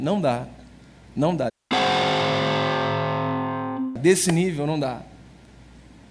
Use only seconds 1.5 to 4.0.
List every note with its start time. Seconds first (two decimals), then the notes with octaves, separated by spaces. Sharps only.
1.72 C4 G#4 C5 F#5